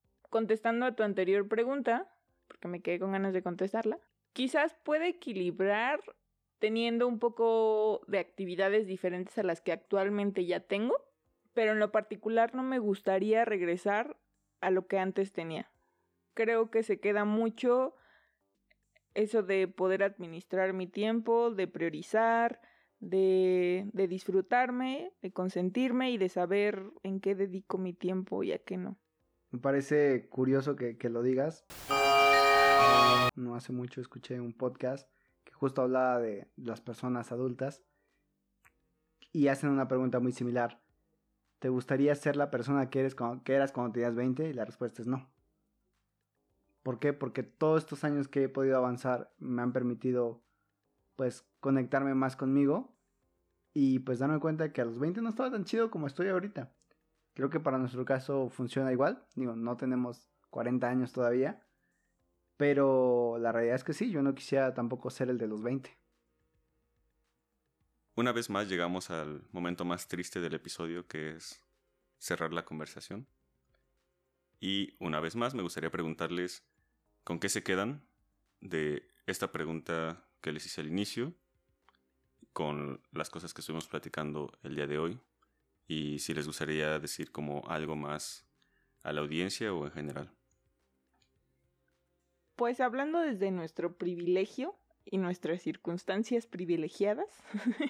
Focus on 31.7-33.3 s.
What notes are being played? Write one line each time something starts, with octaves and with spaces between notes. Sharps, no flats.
C#3 G5 D#6
A#6
B2 D#5 C#6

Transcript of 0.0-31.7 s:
contestando a tu anterior pregunta, porque me quedé con ganas de contestarla, quizás puede equilibrar teniendo un poco de actividades diferentes a las que actualmente ya tengo, pero en lo particular no me gustaría regresar a lo que antes tenía. Creo que se queda mucho eso de poder administrar mi tiempo, de priorizar, de, de disfrutarme, de consentirme y de saber en qué dedico mi tiempo y a qué no. Me parece curioso que, que, lo digas.